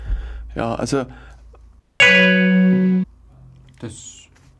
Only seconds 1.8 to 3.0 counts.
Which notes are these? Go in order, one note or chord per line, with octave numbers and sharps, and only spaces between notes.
F#3 B4 C#5